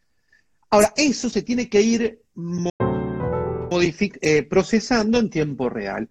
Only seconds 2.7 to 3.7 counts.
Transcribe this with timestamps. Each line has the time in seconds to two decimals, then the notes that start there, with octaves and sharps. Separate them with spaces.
2.80 D2 C3 F#3 A3 C5
3.20 E1 E2 B2 F#3 B4
3.33 A4
3.47 G4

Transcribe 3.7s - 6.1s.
eh, procesando en tiempo real.